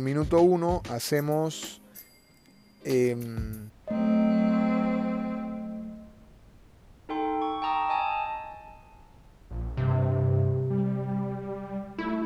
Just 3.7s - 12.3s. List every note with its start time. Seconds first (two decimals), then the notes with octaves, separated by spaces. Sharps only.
3.88 F#3 A3 C4 D#5
7.09 D#4 A4 G5 C6
7.42 C#6
7.62 G5 A5 A#5 D#6 E6
7.89 D#5 G#5 A5
9.50 A#1
9.77 G2 C3
10.70 G3
11.98 A3 E4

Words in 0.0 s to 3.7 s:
minuto 1 hacemos 10